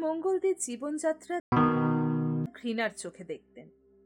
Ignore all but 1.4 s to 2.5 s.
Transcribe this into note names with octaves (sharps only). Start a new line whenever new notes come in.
B2 D#3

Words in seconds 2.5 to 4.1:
ঘৃণার চোখে দেখতেন